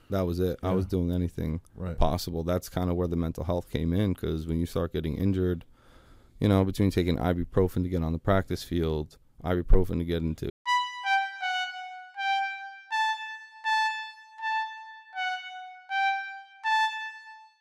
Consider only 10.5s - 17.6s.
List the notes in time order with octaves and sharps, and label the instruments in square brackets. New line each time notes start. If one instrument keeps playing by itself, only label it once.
[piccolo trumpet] B5
G5
F#5
G5
A5
A5
A5
F#5
G5
A5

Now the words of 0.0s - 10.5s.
that was it. I was doing anything Right. possible. That's kind of where the mental health came in because when you start getting injured, you know, between taking ibuprofen to get on the practice field, ibuprofen to get into